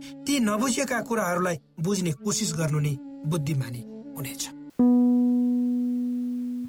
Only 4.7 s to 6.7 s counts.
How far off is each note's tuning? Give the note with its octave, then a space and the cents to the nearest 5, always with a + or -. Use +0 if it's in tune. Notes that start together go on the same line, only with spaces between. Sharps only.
B3 -10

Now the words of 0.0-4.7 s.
ती नबुझेका कुराहरूलाई बुझ्ने कोसिस गर्नु नै बुद्धिमानी हुनेछ।